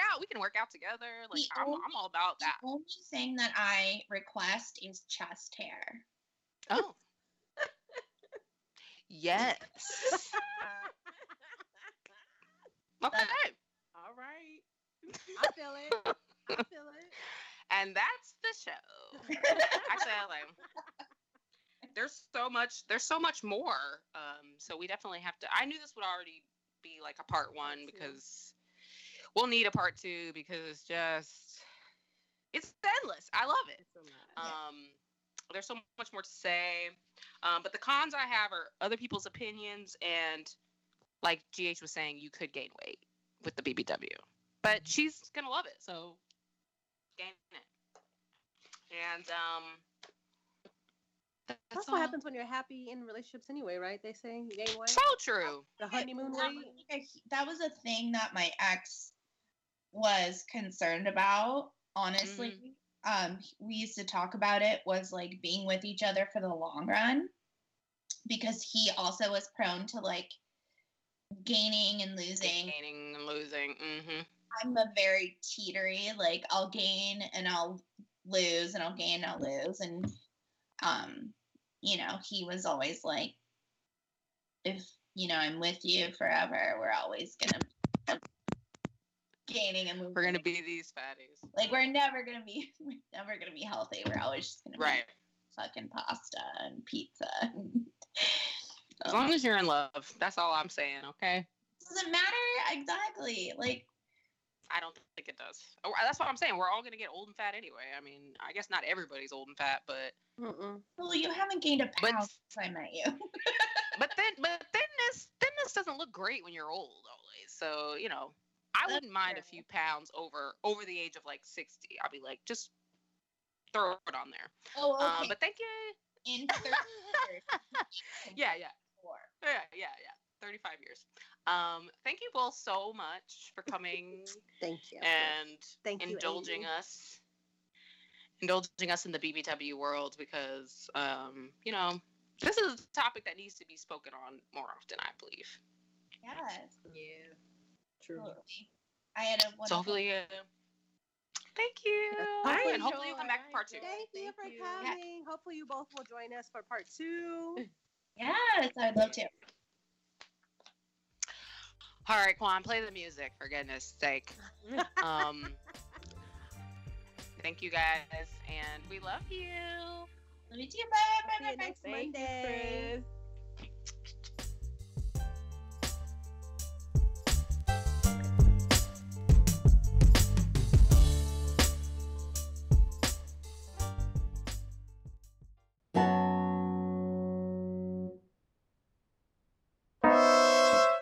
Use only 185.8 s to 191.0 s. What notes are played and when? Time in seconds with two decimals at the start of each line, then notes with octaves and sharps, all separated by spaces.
185.94 F#2 F#3 B3 F#5 A5
190.04 B3 D#4 C5 C#5 E5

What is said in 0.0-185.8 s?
out, we can work out together. Like I'm, only- I'm all about that. The only thing that I request is chest hair. Oh, yes. Okay, All right. I feel it. I feel it. and that's the show. Actually, I like. There's so much. There's so much more. Um, so we definitely have to. I knew this would already be like a part one because we'll need a part two because it's just it's endless. I love it. It's a lot. Um, there's so much more to say. Um, but the cons I have are other people's opinions and like GH was saying, you could gain weight with the BBW, but she's gonna love it. So gain it. And um, That's all. what happens when you're happy in relationships anyway, right? They say you gain weight. So true. The honeymoon that, was, a- that was a thing that my ex was concerned about honestly um we used to talk about it was like being with each other for the long run because he also was prone to like gaining and losing Gaining and losing. Mm-hmm. I'm a very teetery like i'll gain and i'll lose and i'll gain and i'll lose and um you know he was always like if you know i'm with you forever we're always gonna gaining and losing We're gonna be these fatties. like we're never gonna be we're never gonna be healthy we're always just gonna Right. be fucking pasta and pizza As long as you're in love, that's all I'm saying. Okay. doesn't matter exactly like I don't think it does. Oh, That's what I'm saying. We're all gonna get old and fat anyway. I mean, I guess not everybody's old and fat, but Mm-mm. well you haven't gained a But- pound since i met you but then but thinness thinness doesn't look great when you're old always. So you know, I That's wouldn't mind a few pounds over over the age of like 60. I'll be like, just throw it on there. oh okay Um, but thank you. in 30 years Yeah, yeah. Four. Yeah, yeah, yeah. 35 years. Um, thank you both so much for coming Thank you. and Thank you, indulging Amy. us indulging us in the BBW world because um, you know, this is a topic that needs to be spoken on more often, I believe. yes Yeah. True. absolutely i had a wonderful So hopefully uh, thank you. I and hopefully you come back enjoyed- for part two. I Thank you for you. coming. Hopefully you both will join us for part two. yes i'd love to All right, Quan, play the music for goodness sake. Um, thank you guys, and we love you. Love you too. Bye. Bye. See Bye. you Bye. next Thank you, Monday. Chris.